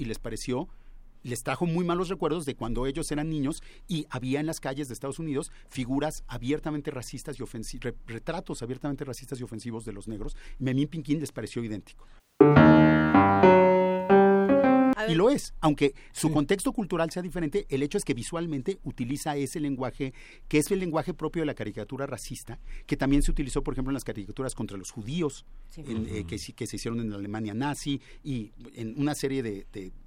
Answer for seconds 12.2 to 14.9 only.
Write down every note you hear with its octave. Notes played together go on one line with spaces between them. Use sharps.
D3
D#2
G2
F#3
G3
C#4
C4